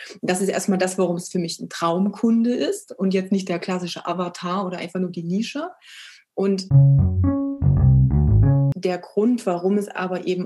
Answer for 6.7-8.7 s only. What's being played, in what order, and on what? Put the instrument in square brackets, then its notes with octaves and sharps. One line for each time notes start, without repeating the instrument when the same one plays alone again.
[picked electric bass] C#3
F#2
C#4
F#1
C2
D2
G#1
C#3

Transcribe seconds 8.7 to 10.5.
der Grund, warum es aber eben